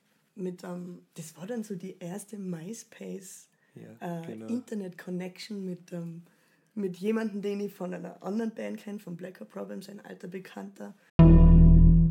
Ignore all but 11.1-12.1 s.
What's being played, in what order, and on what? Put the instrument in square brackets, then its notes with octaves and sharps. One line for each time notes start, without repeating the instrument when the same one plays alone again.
[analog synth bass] D#1 [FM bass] E3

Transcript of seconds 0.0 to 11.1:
mit einem, das war dann so die erste MySpace Ja, äh, genau. Internet Connection mit, ähm, mit jemandem, den ich von einer anderen Band kenne, von Blacker Problems, ein alter Bekannter,